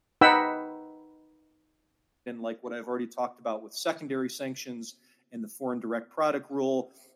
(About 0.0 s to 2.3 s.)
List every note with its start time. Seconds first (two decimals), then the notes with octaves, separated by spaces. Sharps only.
0.21 D#4 B4 F#5 G5 B5 E6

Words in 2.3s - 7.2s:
And like what I've already talked about with secondary sanctions and the foreign direct product rule.